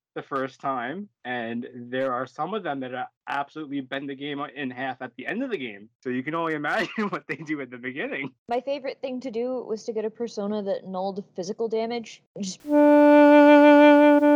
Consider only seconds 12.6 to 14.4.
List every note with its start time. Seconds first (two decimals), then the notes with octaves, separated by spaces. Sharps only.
12.67 D4
14.20 D4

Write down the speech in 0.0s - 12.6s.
the first time. And there are some of them that are absolutely bend the game in half at the end of the game. So you can only imagine what they do at the beginning. My favorite thing to do was to get a persona that nulled physical damage, just